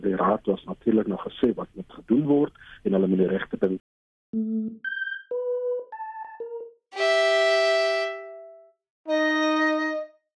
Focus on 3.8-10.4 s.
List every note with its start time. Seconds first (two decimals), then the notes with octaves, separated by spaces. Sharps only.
4.33 A3
4.84 G6
5.31 B4
5.92 A5
6.25 A5
6.40 A#4
6.94 G4 E5
9.08 D#4 D#5